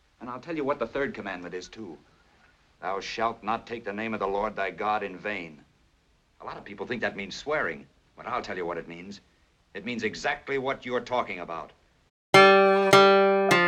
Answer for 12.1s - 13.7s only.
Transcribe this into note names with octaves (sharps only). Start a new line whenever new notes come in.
G3
G3
F3